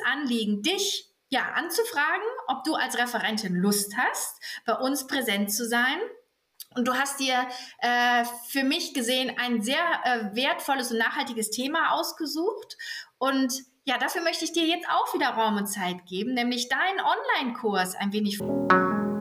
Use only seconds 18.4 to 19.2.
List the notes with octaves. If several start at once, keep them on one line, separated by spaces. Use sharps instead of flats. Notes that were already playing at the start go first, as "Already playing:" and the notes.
Already playing: E1 G#3
C#4
F#3 C#4
G#3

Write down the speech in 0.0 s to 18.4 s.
Anliegen, dich ja anzufragen, ob du als Referentin Lust hast, bei uns präsent zu sein und du hast dir äh, für mich gesehen ein sehr äh, wertvolles und nachhaltiges Thema ausgesucht. Und ja, dafür möchte ich dir jetzt auch wieder Raum und Zeit geben, nämlich deinen Online-Kurs ein wenig